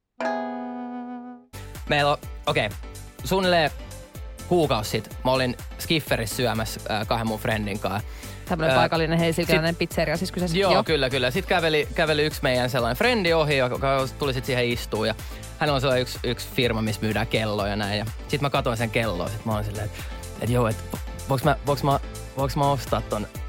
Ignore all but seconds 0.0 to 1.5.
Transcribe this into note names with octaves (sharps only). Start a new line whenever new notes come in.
C3 B3 G#4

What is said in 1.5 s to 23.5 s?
meillä on, okei, okay, suunnilleen kuukausi sitten mä olin Skifferissä syömässä äh, kahden mun friendin kanssa. Tämmöinen Ää, paikallinen helsinkiläinen pizzeria siis kyseessä. Joo, Joo, kyllä, kyllä. Sitten käveli, käveli yksi meidän sellainen frendi ohi, joka tuli sitten siihen istuun. Ja hänellä on sellainen yksi, yksi firma, missä myydään kelloja ja näin. Ja sitten mä katsoin sen kelloa. Sitten mä olin silleen, että et joo, että voinko mä, voinko mä, voinko mä ostaa ton,